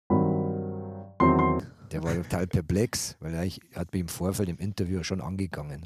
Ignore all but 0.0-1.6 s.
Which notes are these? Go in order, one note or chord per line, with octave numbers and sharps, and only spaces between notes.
G2 D#3 F#3 C4 B5
E2 D#3 F#3 C4 C6
C6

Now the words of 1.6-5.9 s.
Der war total perplex, weil er hat mich im Vorfeld im Interview schon angegangen.